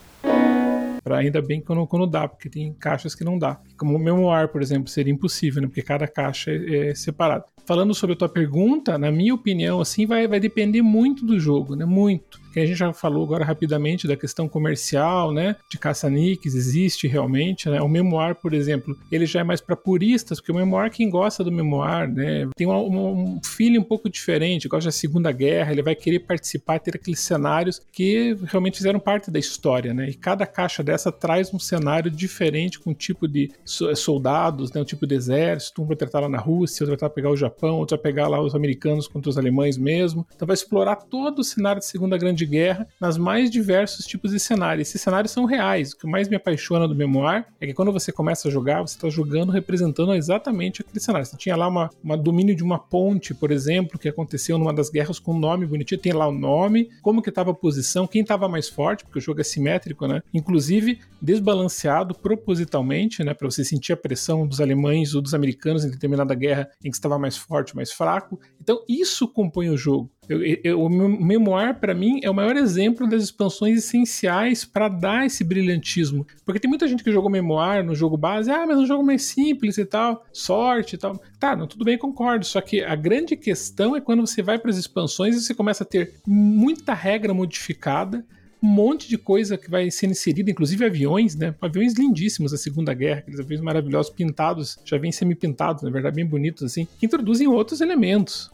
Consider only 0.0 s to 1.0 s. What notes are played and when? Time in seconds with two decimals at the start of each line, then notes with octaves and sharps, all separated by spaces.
0.24 C#4
0.26 D#4
0.29 B3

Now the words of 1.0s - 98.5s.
Pra ainda bem que quando, quando dá, porque tem caixas que não dá. Como o Memoir, por exemplo, seria impossível, né? Porque cada caixa é, é separado. Falando sobre a tua pergunta, na minha opinião, assim, vai, vai depender muito do jogo, né? Muito a gente já falou agora rapidamente da questão comercial, né, de caça-níqueis, existe realmente, né, o memoir, por exemplo, ele já é mais para puristas, porque o memoir, quem gosta do memoir, né, tem um, feeling um pouco diferente, gosta da Segunda Guerra, ele vai querer participar, ter aqueles cenários que realmente fizeram parte da história, né, e cada caixa dessa traz um cenário diferente, com um tipo de soldados, né, um tipo de exército, um vai tratar lá na Rússia, outro vai tentar pegar o Japão, outro vai pegar lá os americanos contra os alemães mesmo, então vai explorar todo o cenário da Segunda Grande guerra nas mais diversos tipos de cenários. Esses cenários são reais. O que mais me apaixona do Memoir é que quando você começa a jogar, você está jogando representando exatamente aquele cenário. Você tinha lá uma, uma domínio de uma ponte, por exemplo, que aconteceu numa das guerras com um nome bonitinho. Tem lá o nome, como que estava a posição, quem estava mais forte, porque o jogo é simétrico, né? Inclusive desbalanceado propositalmente, né? Para você sentir a pressão dos alemães ou dos americanos em determinada guerra em que estava mais forte, mais fraco. Então isso compõe o jogo. Eu, eu, o Memoir, para mim, é o maior exemplo das expansões essenciais para dar esse brilhantismo. Porque tem muita gente que jogou Memoir no jogo base, ah, mas é um jogo mais simples e tal, sorte e tal. Tá, não, tudo bem, concordo. Só que a grande questão é quando você vai para as expansões e você começa a ter muita regra modificada, um monte de coisa que vai sendo inserida, inclusive aviões, né? Aviões lindíssimos da Segunda Guerra, aqueles aviões maravilhosos, pintados, já vêm semi-pintados, na verdade, bem bonitos assim, que introduzem outros elementos.